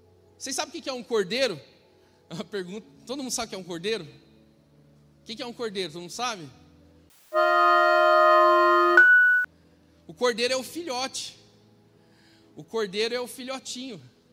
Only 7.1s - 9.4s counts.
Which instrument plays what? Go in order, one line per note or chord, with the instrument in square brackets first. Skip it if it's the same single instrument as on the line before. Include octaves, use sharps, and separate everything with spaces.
[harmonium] F4 D#5
[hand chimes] F#6